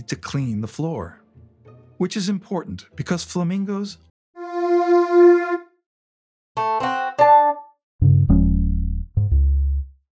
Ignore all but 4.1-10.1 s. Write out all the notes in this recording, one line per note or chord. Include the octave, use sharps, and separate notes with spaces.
F4
A3
C4 F#4
D4 A5
G2 C#3
D#1 F3 G#3 C#4
G#2
C#2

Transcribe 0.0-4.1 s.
to clean the floor, which is important because flamingos